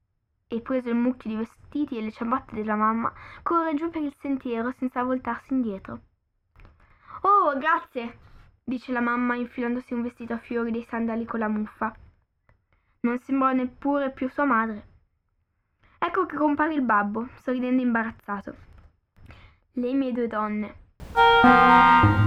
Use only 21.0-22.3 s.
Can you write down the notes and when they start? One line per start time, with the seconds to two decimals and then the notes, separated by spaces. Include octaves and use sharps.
21.17 A#4 G5
21.44 F3 B3 G5
21.69 A#5
22.03 G#2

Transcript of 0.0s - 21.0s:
E preso il mucchio di vestiti e le ciabatte della mamma, corre giù per il sentiero senza voltarsi indietro. Oh, grazie, dice la mamma infilandosi un vestito a fiori dei sandali con la muffa. Non sembra neppure più sua madre. Ecco che compare il babbo, sorridendo imbarazzato. Le mie due donne,